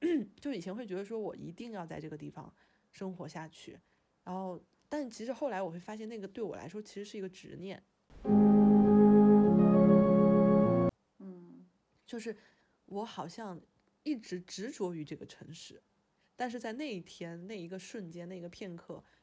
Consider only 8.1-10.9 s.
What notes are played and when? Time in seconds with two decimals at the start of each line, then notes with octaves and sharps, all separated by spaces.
8.24 G#2 D#3 G#3 C4 G4
8.84 G#2 D#3 G#3 C4 G#4
9.44 C#3 F3 G#3
9.59 D#5
9.73 C#5
9.89 C#5
10.04 C#3 F3 G#3
10.63 A#2 F3 C4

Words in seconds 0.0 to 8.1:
就以前会觉得说我一定要在这个地方生活下去，然后。但其实后来我会发现，那个对我来说其实是一个执念，